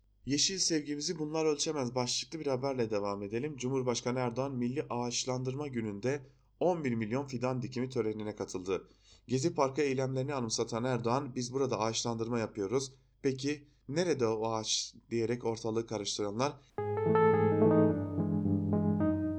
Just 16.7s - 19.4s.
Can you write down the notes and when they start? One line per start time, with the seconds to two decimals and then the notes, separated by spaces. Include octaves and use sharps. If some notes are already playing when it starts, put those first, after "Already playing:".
16.78 G#2 G#4
16.97 A4
17.06 E3 A3
17.15 A4
17.34 G#2 G#4
17.52 D#4
17.62 E3 A3
17.71 D#4
17.89 G2 D4
18.17 E3 G#3
18.45 G2
18.73 E3 G#3
19.00 F#2 D#4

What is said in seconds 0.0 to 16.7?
Yeşil sevgimizi bunlar ölçemez başlıklı bir haberle devam edelim. Cumhurbaşkanı Erdoğan Milli Ağaçlandırma Günü'nde 11 milyon fidan dikimi törenine katıldı. Gezi Parkı eylemlerini anımsatan Erdoğan biz burada ağaçlandırma yapıyoruz. Peki nerede o ağaç diyerek ortalığı karıştıranlar